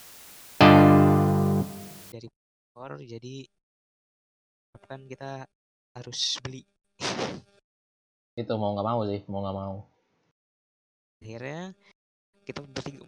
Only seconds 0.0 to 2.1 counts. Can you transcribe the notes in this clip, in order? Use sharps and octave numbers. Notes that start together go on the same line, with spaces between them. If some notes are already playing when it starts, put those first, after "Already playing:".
G2 D3 F4 D5 D#5 A5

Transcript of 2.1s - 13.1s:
dari Store, jadi kan kita harus beli. itu mau nggak mau sih mau nggak mau. Akhirnya kita bertiga,